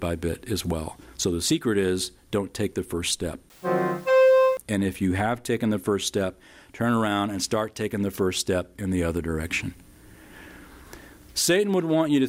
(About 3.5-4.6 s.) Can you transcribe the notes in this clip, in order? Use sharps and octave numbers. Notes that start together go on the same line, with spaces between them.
D#3 F3 F#3 C4 C5
C5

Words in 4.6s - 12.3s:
And if you have taken the first step, turn around and start taking the first step in the other direction. Satan would want you to